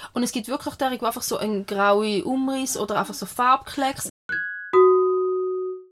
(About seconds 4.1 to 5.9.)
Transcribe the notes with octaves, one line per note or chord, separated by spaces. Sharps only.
F#6 G#6
F#4 D#6